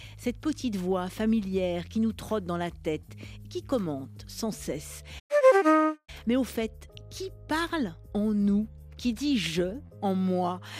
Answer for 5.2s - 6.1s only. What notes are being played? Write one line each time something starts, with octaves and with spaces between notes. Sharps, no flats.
D5
C5
G4
D#4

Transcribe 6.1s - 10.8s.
Mais au fait, qui parle en nous qui dit je en moi.